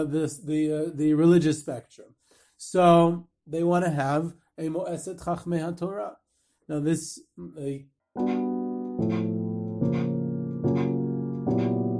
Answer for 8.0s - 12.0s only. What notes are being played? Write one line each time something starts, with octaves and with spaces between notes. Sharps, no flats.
G3 B3 D4 F#4
A2 F3 A3
C#3 F3 A#3
C#3 F#3 A#3 C#4 F4
A#2 F#3 B3 E4 G4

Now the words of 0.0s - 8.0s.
the the, uh, the religious spectrum. So they want to have a Moetzet Chachmei HaTorah. Now this they